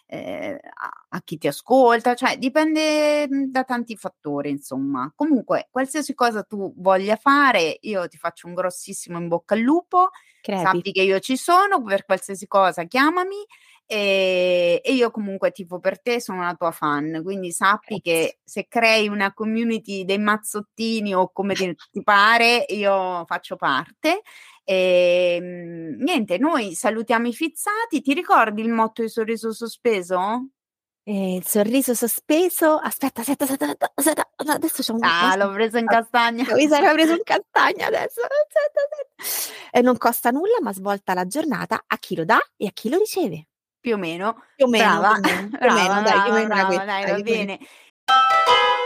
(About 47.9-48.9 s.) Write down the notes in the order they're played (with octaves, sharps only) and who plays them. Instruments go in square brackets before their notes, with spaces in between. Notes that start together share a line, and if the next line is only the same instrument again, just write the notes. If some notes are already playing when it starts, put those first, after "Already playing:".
[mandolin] G5 E6
D5 E5
G#4 B4 C5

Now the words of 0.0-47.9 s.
eh, a chi ti ascolta, cioè dipende mhmm, da tanti fattori, insomma. Comunque, qualsiasi cosa tu voglia fare, io ti faccio un grossissimo in bocca al lupo. Crepi. Sappi che io ci sono per qualsiasi cosa, chiamami e, e, io comunque tifo per te, sono una tua fan, quindi sappi che se crei una community dei mazzottini o come ti, ti pare, io faccio parte. E, ehm, niente, noi salutiamo i fizzati. Ti ricordi il motto di sorriso sospeso? E il sorriso sospeso. Aspetta, aspetta, aspetta, aspetta, adesso c'è un. Ah, l'ho preso in castagna. Mi sarei preso in castagna adesso. Aspetta, aspetta. E non costa nulla, ma svolta la giornata a chi lo dà e a chi lo riceve. Più o meno. Più o meno. Brava, più o meno, brava, dai, più o meno brava, dai, va bene.